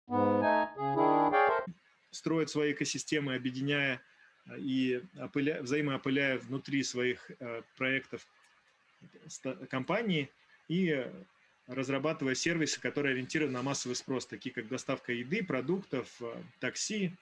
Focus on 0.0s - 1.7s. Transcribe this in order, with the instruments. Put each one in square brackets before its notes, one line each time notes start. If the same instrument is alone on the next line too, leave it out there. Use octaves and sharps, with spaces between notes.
[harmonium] G#2 B3
A3 D#4 G#5
C#3 G#4
D#3 D4 E4 G#4
G#4 C#5 D5 F5 G5
A4 A#4 C5 E5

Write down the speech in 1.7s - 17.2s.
строит свои экосистемы, объединяя и опыля, взаимоопыляя внутри своих э, проектов компании и разрабатывая сервисы, которые ориентированы на массовый спрос, такие как доставка еды, продуктов, э, такси.